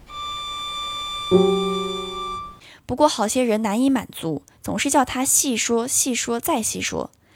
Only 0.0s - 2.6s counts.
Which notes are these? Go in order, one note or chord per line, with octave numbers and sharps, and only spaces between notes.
D6
F#3 G4